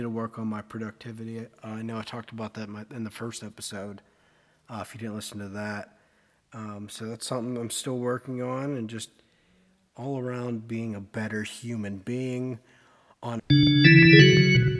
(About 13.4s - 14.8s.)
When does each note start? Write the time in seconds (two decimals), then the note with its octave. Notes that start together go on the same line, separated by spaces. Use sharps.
13.50 C#3 D4
13.67 C#3
13.85 D3 E3 E4
14.03 D3
14.13 G#4
14.19 C#3 F#3 F#4
14.37 C#3
14.55 B2